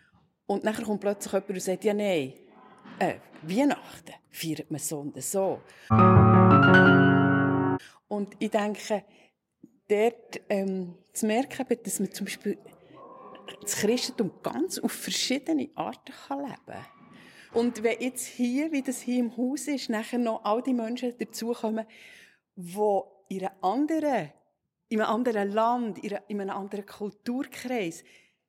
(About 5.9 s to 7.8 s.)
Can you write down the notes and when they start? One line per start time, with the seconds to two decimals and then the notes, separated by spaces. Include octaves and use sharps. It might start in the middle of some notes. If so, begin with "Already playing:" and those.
Already playing: A2 D6
5.98 F#3 D#6
6.16 A2
6.34 F#3
6.51 C#3 E6
6.63 F6
6.68 F#3
6.74 F#6
6.85 C#3 F6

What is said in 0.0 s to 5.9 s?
Und nachher kommt plötzlich jemand und sagt, ja nein, äh, Weihnachten feiert man so und so.